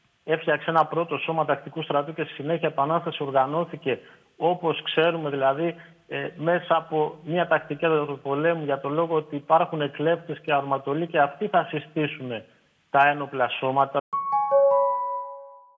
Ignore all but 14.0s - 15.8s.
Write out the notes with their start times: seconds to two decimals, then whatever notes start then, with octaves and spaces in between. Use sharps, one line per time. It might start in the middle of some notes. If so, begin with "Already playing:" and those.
14.13 C#6
14.32 G#5
14.51 C#5
14.71 B5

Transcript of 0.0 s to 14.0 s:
έφτιαξε ένα πρώτο σώμα τακτικού στρατού και στη συνέχεια επανάσταση οργανώθηκε όπως ξέρουμε δηλαδή ε, μέσα από μια τακτική του πολέμου για το λόγο ότι υπάρχουν εκλέπτες και αρματολοί και αυτοί θα συστήσουν τα ένοπλα σώματα.